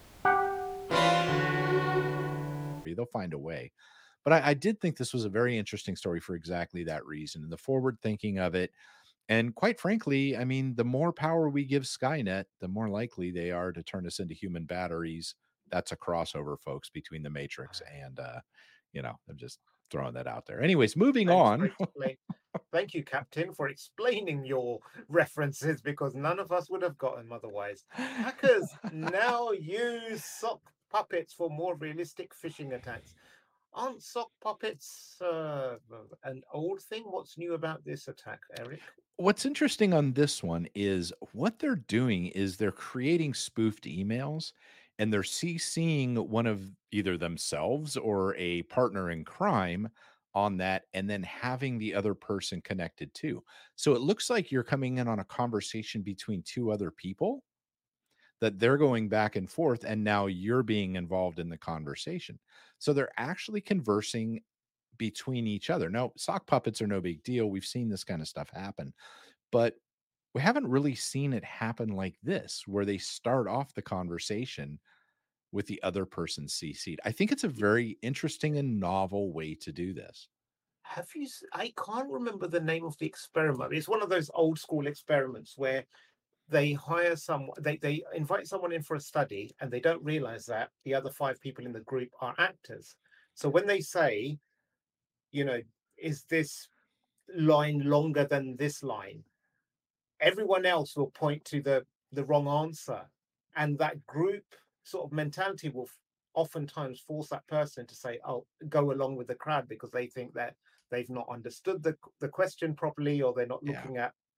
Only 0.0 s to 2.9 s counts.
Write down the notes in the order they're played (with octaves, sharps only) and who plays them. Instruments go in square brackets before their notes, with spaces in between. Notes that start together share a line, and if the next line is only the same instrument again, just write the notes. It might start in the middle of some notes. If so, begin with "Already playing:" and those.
[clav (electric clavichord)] G4 F#5
[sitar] E3 C#4 E4 [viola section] F4 [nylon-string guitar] C5 D5
[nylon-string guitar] D3 [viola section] F#4